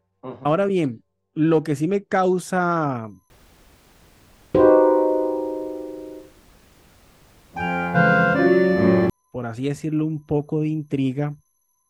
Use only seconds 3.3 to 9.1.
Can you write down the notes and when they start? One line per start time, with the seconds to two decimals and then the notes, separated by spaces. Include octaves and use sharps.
4.55 D#4 F#4 G4 B4 C5
7.57 F2 G5 G#5 F6
7.94 C#3 E3 G#3 B4 C5 F5
8.35 F#3 C#4 F4 D5
8.74 F#2 A2 A3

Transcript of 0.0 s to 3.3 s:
Ahora bien, lo que sí me causa,